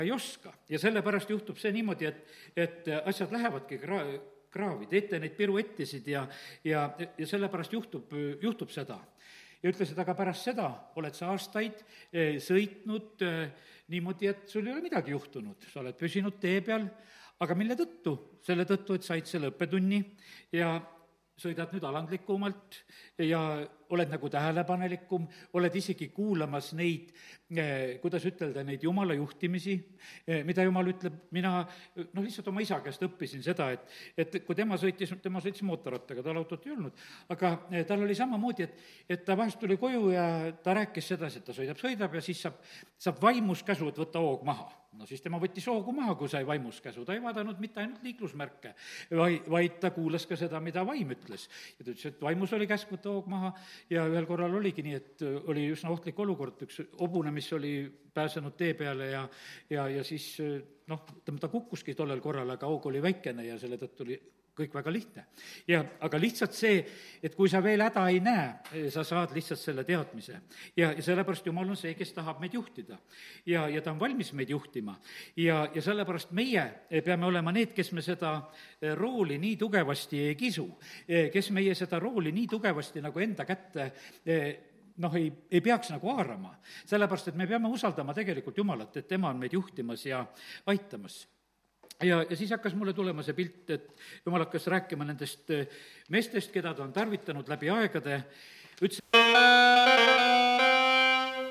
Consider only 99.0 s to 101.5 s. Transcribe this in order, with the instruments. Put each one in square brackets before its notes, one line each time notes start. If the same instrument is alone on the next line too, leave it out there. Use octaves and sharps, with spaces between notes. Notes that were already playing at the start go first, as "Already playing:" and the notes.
[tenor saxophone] A#3
B3
B3
C4
A#3
C4
B3
C4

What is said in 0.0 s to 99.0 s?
ei oska ja sellepärast juhtub see niimoodi, et, et asjad lähevadki kra-, kraavi, teete neid piruettisid ja, ja, ja sellepärast juhtub, juhtub seda. ja ütles, et aga pärast seda oled sa aastaid eh, sõitnud eh, niimoodi, et sul ei ole midagi juhtunud, sa oled püsinud tee peal, aga mille tõttu? selle tõttu, et said selle õppetunni ja sõidad nüüd alandlikumalt ja oled nagu tähelepanelikum, oled isegi kuulamas neid, eh, kuidas ütelda, neid jumala juhtimisi, eh, mida jumal ütleb, mina noh, lihtsalt oma isa käest õppisin seda, et, et kui tema sõitis, tema sõitis mootorrattaga, tal autot ei olnud, aga eh, tal oli samamoodi, et, et ta vahest tuli koju ja ta rääkis sedasi, et ta sõidab, sõidab ja siis saab, saab vaimuskäsu, et võta hoog maha. No siis tema võttis hoogu maha, kui sai vaimuskäsu, ta ei vaadanud mitte ainult liiklusmärke, vaid, vaid ta kuulas ka seda, mida vaim ütles. ja ta ütles, et vaimus oli käsk võtta hoog maha ja ühel korral oligi nii, et oli üsna ohtlik olukord, üks hobune, mis oli pääsenud tee peale ja ja, ja siis noh, ütleme, ta kukkuski tollel korral, aga hoog oli väikene ja selle tõttu oli kõik väga lihtne. ja aga lihtsalt see, et kui sa veel häda ei näe, sa saad lihtsalt selle teadmise. ja, ja sellepärast Jumal on see, kes tahab meid juhtida. ja, ja ta on valmis meid juhtima. ja, ja sellepärast meie peame olema need, kes me seda eh, rooli nii tugevasti ei kisu, eh, kes meie seda rooli nii tugevasti nagu enda kätte eh, noh, ei, ei peaks nagu haarama. sellepärast, et me peame usaldama tegelikult Jumalat, et tema on meid juhtimas ja aitamas ja, ja siis hakkas mulle tulema see pilt, et jumal hakkas rääkima nendest eh, meestest, keda ta on tarvitanud läbi aegade, ütles,